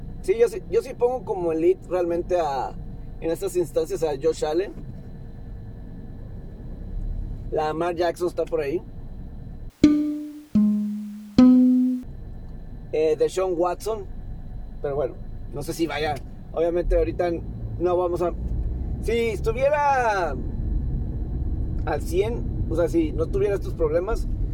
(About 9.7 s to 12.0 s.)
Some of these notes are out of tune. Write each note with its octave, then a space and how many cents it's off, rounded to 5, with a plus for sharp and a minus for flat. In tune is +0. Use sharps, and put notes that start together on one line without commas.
D4 +30
G#3 +10
B3 +40